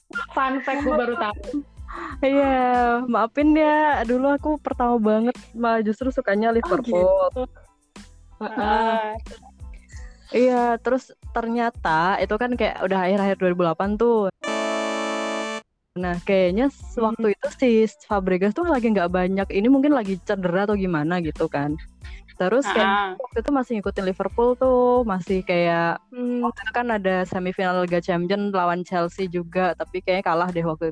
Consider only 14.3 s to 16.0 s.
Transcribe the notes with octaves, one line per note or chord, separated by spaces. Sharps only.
A3 C#4 E4 D5 D#5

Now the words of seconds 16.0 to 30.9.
Nah, kayaknya s- Hmm. waktu itu si Fabregas tuh lagi nggak banyak. Ini mungkin lagi cedera atau gimana gitu kan. Terus kayak ah. waktu itu masih ngikutin Liverpool tuh, masih kayak Hmm. waktu itu kan ada semifinal Liga Champions lawan Chelsea juga, tapi kayaknya kalah deh waktu